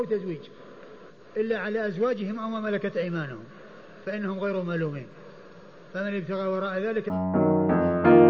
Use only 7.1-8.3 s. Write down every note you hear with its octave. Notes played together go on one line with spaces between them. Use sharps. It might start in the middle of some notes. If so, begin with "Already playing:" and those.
Already playing: F#2
D#3 F#3
F2
D#3 A#3 F4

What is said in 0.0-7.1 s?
تزويج إلا على أزواجهم أو ما ملكت أيمانهم فإنهم غير ملومين. فمن ابتغى وراء ذلك